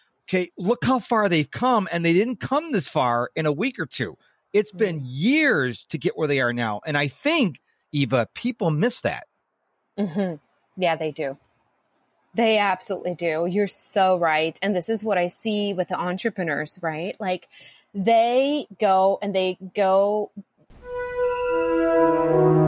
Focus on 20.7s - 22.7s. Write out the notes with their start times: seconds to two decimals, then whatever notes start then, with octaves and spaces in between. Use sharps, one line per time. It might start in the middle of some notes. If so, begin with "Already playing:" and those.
20.81 B4
21.17 B4 F6 E7
21.48 E4
21.92 D#3 B4
22.30 F#4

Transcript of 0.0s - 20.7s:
Okay, look how far they've come, and they didn't come this far in a week or two. It's been mm. years to get where they are now, and I think Iva, people miss that. Mm-hmm. Yeah, they do. They absolutely do. You're so right. And this is what I see with the entrepreneurs, right? Like they go and they go,